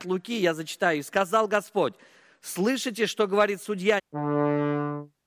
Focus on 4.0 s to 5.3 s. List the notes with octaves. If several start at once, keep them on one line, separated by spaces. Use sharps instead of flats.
D3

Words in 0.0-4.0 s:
Луки, я зачитаю. «Сказал Господь, Слышите, что говорит судья